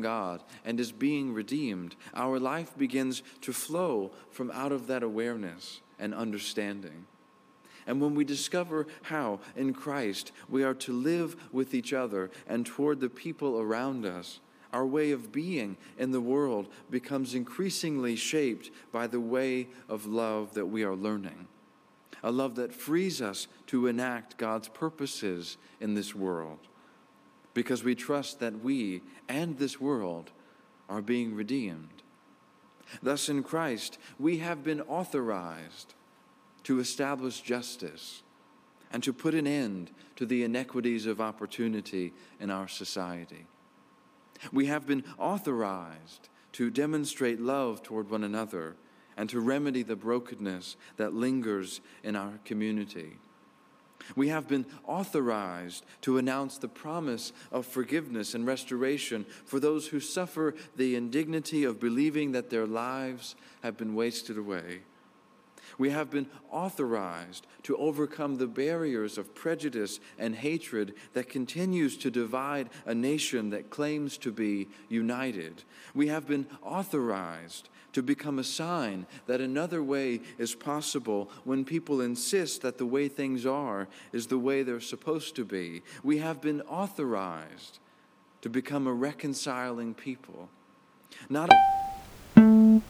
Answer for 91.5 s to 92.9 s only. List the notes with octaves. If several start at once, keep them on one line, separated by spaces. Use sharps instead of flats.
G5
A3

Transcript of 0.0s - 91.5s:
God and is being redeemed, our life begins to flow from out of that awareness and understanding. And when we discover how, in Christ, we are to live with each other and toward the people around us, our way of being in the world becomes increasingly shaped by the way of love that we are learning. A love that frees us to enact God's purposes in this world because we trust that we and this world are being redeemed. Thus, in Christ, we have been authorized to establish justice and to put an end to the inequities of opportunity in our society. We have been authorized to demonstrate love toward one another and to remedy the brokenness that lingers in our community. We have been authorized to announce the promise of forgiveness and restoration for those who suffer the indignity of believing that their lives have been wasted away. We have been authorized to overcome the barriers of prejudice and hatred that continues to divide a nation that claims to be united. We have been authorized to become a sign that another way is possible when people insist that the way things are is the way they're supposed to be. We have been authorized to become a reconciling people, not